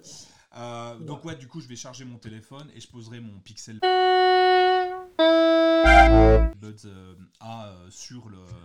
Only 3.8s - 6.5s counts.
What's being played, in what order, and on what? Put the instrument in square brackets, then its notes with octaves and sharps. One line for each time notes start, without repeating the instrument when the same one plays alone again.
[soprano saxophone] F#4
E4
[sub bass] A1 [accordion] F5 G5
[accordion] A2